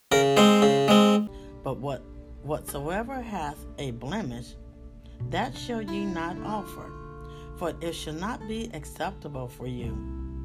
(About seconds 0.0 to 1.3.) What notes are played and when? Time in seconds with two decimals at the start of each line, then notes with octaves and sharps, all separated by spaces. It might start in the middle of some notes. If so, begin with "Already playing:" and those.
0.12 C#3 A#4
0.37 G#3 C4 C5
0.62 C#3
0.88 G#3 C4